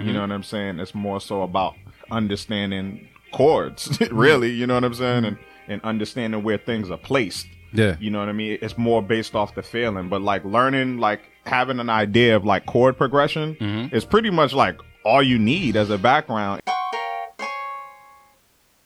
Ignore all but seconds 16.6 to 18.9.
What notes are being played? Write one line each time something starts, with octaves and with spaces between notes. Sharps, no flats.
F#5 G5 C6 C#6
A#4 C#5 F5 G5
C5 C#5 G#5 C#6